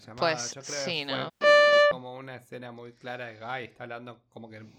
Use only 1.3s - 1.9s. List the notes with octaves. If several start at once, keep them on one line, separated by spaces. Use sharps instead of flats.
D5